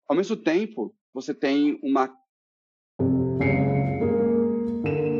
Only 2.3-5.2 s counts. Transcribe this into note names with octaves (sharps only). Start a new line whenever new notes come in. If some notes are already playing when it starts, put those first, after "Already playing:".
F2 C3
F#1 C#2 C7 C#7
G#3 A#3 G#4
D3 A#3 E7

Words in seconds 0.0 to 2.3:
Ao mesmo tempo, você tem uma